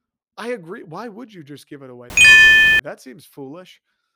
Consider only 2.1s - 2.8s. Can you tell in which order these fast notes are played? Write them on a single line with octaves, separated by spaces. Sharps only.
D#7 G7 A6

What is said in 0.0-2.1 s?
I agree. Why would you just give it away?